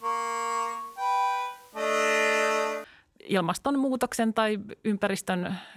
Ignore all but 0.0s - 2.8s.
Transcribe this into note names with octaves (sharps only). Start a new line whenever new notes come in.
A#3 C#6
B4 G5
A3 D4 D#5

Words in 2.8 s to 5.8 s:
ilmastonmuutoksen tai ympäristön